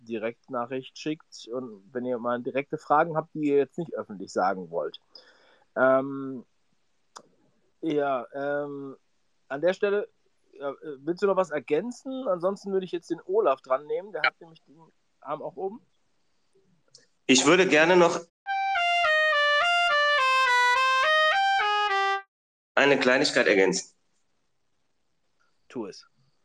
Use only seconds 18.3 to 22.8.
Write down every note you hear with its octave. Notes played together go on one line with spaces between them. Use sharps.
G5
F5
D#5
D5
F5
D5
C5
B4
C5
D#5
G5
G#4
G4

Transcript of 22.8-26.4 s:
eine Kleinigkeit ergänzen. Tu es.